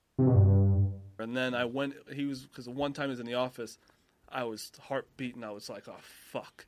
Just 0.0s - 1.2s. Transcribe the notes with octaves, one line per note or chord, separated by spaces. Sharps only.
C3
B2
G2